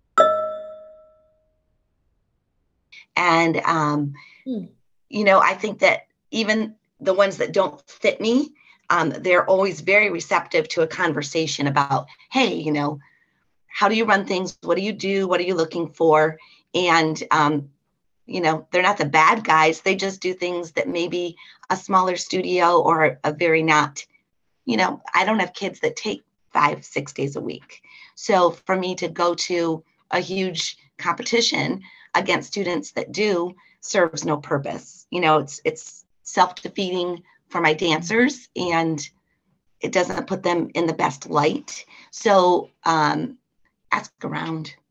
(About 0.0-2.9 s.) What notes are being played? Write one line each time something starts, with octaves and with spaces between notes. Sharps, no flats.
D#5 E6